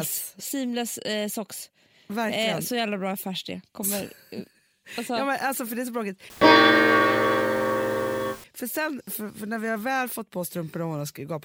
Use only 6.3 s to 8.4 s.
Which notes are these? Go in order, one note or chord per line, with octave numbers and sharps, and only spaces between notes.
A2 C3 D#4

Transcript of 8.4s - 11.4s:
För, sen, för, för när vi har väl fått på strumporna och hon har gapat